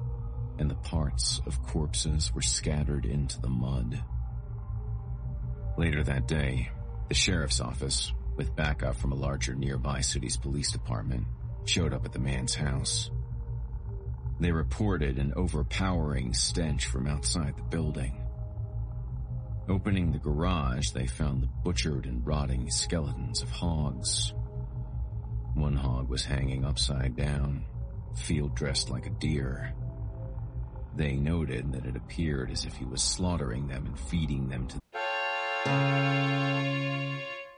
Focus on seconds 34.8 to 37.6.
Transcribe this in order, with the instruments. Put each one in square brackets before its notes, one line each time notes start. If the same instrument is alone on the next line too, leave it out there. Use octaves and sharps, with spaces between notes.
[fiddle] F4 C#5 [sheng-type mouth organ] A4 F5 G5
[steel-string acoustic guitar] C#3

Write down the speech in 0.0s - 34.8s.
And the parts of corpses were scattered into the mud. Later that day, the sheriff's office, with backup from a larger nearby city's police department, showed up at the man's house. They reported an overpowering stench from outside the building. Opening the garage, they found the butchered and rotting skeletons of hogs. One hog was hanging upside down, field dressed like a deer. They noted that it appeared as if he was slaughtering them and feeding them to